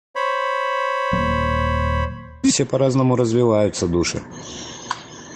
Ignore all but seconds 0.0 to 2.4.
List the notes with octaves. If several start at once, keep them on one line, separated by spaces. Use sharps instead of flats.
C5 C#5 B5
D#1 F#3 A#3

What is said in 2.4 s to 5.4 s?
все по-разному развиваются души.